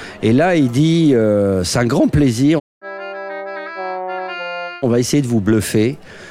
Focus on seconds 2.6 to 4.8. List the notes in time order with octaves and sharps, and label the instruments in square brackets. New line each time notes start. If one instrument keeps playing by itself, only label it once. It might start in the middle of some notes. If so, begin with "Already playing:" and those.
[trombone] G3 [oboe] E4
[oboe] F4
E4
D#4
E4
D#4
E4
[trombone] F#3
[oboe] F4
E4
F4
[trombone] F3